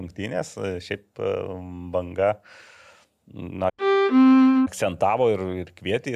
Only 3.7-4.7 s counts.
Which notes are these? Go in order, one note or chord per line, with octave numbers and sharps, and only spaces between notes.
G4
C4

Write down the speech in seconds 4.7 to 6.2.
akcentavo ir, ir kvietė